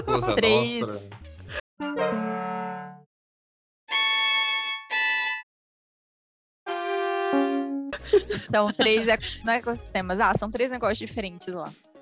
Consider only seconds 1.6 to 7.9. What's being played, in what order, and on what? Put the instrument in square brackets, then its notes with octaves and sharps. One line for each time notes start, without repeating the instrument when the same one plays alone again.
[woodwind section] G3 F6 [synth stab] D4
[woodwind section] D3 F#3 [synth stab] A#4 C5 D#5
[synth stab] A3
[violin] A5 C#6
A5 B5
[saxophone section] F4 G4
[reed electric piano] C#4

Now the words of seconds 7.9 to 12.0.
São três ec- não é ecossistemas. Ah, são três negócios diferentes lá.